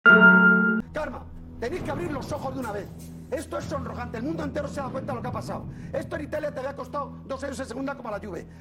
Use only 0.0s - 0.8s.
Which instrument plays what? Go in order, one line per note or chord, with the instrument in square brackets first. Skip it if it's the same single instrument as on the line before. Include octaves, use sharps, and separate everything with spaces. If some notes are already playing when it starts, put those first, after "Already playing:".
[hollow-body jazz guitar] F#3 A3 [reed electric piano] F6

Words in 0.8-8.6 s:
Karma, tenéis que abrir los ojos de una vez. Esto es sonrojante, el mundo entero se da cuenta de lo que ha pasado. Esto en Italia te había costado dos años en segunda como la Juve.